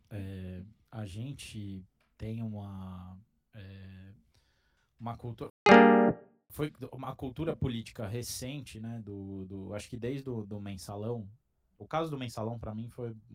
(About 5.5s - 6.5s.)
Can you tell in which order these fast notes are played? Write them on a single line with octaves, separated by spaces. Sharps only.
G#4 G3 A#3 D4